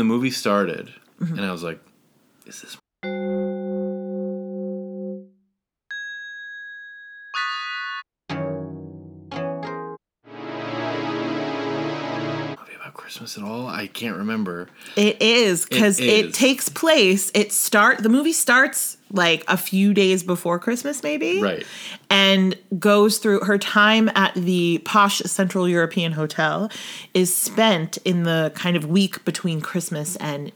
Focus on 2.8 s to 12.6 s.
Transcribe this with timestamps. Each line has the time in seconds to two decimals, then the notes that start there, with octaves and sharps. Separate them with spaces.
3.03 G3 F#4 C5
5.91 G#6
7.34 C#6 D#6 F#6 A6 B6
8.29 F#2 D#3 E3 C#5
9.31 E3 B3 C#4
9.63 G#4 A#4 C5
10.22 A#2 D3 C#4 D#4 E4 G#4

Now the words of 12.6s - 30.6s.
movie about Christmas at all? I can't remember. It is because It it, takes place. It start the movie starts like a few days before Christmas, maybe, Right. And goes through her time at the posh Central European hotel is spent in the kind of week between Christmas and